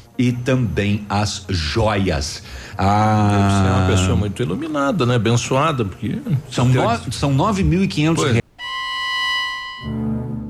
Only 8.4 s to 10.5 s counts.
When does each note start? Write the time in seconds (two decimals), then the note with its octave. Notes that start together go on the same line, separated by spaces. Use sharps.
8.60 B5 C6
9.82 D2 B2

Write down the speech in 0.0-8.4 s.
e também as joias. Ah, ser uma pessoa muito iluminada, né? Abençoada, porque. São, no, são nove mil e quinhentos Pois é.